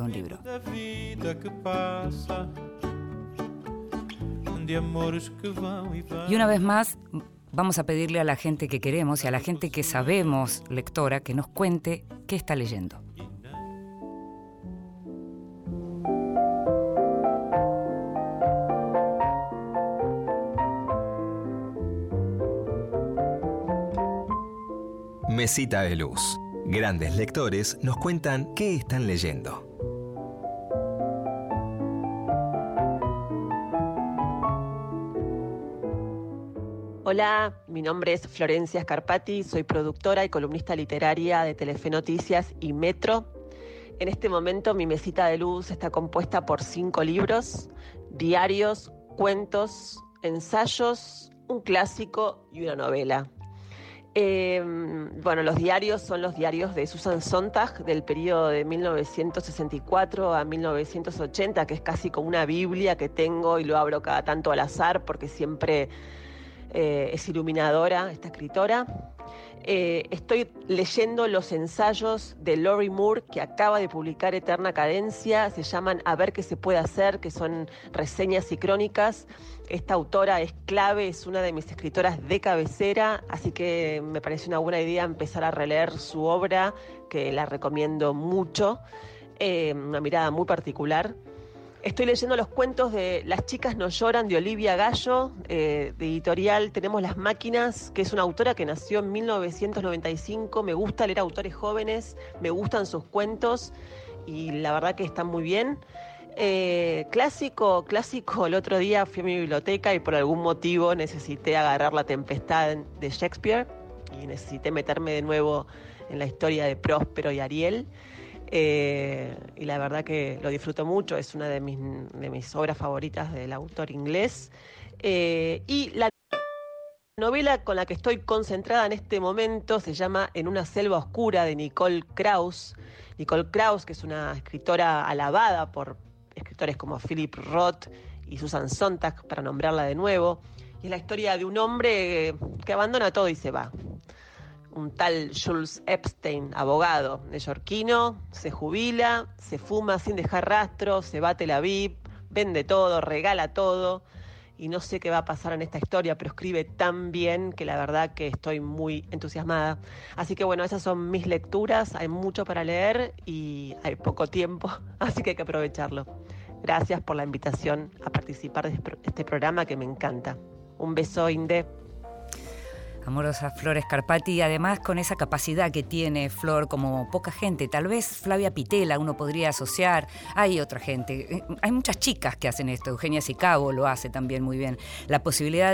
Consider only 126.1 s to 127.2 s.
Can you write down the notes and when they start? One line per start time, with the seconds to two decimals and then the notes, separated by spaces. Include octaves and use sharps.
126.33 D5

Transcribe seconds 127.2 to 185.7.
novela con la que estoy concentrada en este momento se llama En una selva oscura de Nicole Krauss. Nicole Krauss, que es una escritora alabada por, escritores como Philip Roth y Susan Sontag, para nombrarla de nuevo. Y es la historia de un hombre que abandona todo y se va. Un tal Jules Epstein, abogado neoyorquino, se jubila, se fuma sin dejar rastro, se bate la VIP, vende todo, regala todo y no sé qué va a pasar en esta historia, pero escribe tan bien que la verdad que estoy muy entusiasmada. Así que bueno, esas son mis lecturas, hay mucho para leer y hay poco tiempo, así que hay que aprovecharlo. Gracias por la invitación a participar de este programa que me encanta. Un beso, Inde amorosa Flores Carpati, además con esa capacidad que tiene Flor como poca gente. Tal vez Flavia Pitela uno podría asociar, hay otra gente, eh, hay muchas chicas que hacen esto, Eugenia Sicabo lo hace también muy bien. La posibilidad